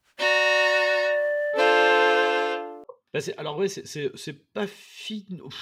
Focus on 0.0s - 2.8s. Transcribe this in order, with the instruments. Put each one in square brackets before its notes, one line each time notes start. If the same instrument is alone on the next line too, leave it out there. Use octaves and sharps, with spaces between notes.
[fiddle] F#4 A#5 [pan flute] D5
[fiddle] D4 F4 [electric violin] A4 [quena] C5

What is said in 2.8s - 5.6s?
Quoi. Bah alors ouais, c'est pas finaux.